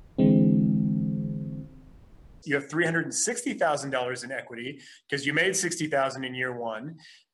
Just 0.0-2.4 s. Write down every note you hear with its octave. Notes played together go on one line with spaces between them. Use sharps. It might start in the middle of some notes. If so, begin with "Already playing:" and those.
D3 E3 G#3 C4